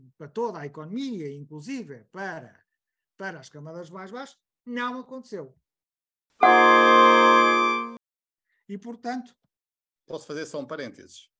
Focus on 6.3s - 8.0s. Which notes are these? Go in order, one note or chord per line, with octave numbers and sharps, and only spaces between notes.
A#3 D#4 F4 G#4 C5 F#5 D6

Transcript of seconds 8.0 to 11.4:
E, portanto. Posso fazer só um parênteses?